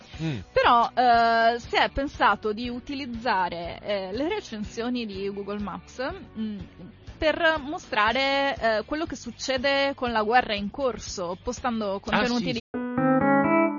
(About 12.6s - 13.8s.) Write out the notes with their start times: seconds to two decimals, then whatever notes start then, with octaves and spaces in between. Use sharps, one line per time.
12.74 B3
12.97 D#3 C4
13.21 G#3 C#4
13.44 D4 E4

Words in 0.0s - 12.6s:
Mm. Però eh, si è pensato di utilizzare eh, le recensioni di Google Maps mh, per mostrare eh, quello che succede con la guerra in corso, postando contenuti sì, di